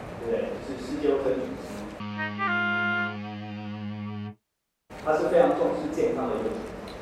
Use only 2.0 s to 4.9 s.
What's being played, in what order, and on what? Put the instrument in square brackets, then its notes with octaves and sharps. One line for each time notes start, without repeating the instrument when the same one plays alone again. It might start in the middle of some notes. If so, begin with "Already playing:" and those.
Already playing: [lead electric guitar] G#2
[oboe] D#4
G4
F4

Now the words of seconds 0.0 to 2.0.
对不对？就是世界卫生组织，